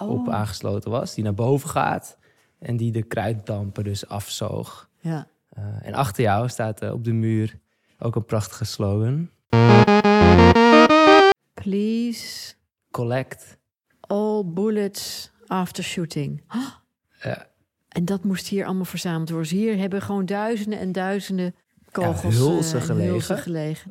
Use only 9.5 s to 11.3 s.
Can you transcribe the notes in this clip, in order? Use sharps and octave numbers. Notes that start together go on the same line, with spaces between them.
A#2
G#3
G#3
G#3
F2
A#3
A#3
D#4
D#4
G4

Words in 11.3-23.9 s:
Please, Collect. all bullets after shooting. Ja. En dat moest hier allemaal verzameld worden. Dus hier hebben gewoon duizenden en duizenden kogels hulzen eh, en gelegen. hulzen gelegen.